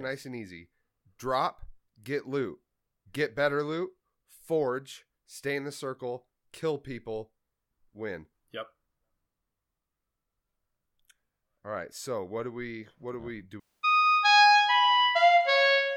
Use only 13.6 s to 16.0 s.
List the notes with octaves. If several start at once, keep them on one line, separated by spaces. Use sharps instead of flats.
D#6
G#5
B5
F5
C#5